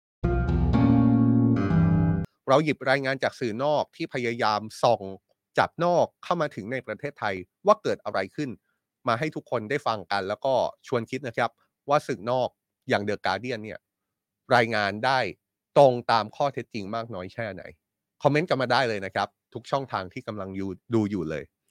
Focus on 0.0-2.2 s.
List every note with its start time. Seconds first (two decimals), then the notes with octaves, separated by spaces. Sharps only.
0.24 B1 F3
0.48 B1 E2
0.73 A#2 A3 A#3 C#4
1.56 G2
1.70 D1 G2 E3